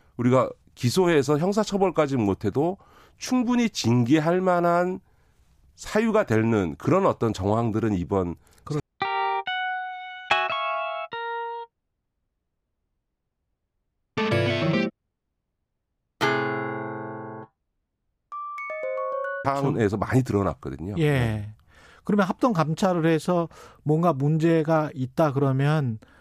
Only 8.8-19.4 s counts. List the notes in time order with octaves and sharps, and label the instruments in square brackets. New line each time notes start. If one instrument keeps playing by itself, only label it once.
[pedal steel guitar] G4 A#4
F#5
F#4 E5 G#5
E5 F5 G#5 C#6
A#4
[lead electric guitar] G#3 A3 [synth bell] A4 [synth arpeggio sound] D6
[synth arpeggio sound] G#2 C3 G#6 [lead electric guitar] E4 B4 [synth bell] F4 D5 C#7
[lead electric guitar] B3 E5
[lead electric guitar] D#3 [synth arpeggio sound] F3 C#5 [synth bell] E4
[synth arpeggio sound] G#3 A#3 C5 [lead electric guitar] G4
[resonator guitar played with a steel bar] A2 C3 G#4
[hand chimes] D6
C#7
D#5
C5
C#6
C#5
F#6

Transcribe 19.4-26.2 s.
사안에서 많이 드러났거든요. 예. 네. 그러면 합동 감찰을 해서 뭔가 문제가 있다 그러면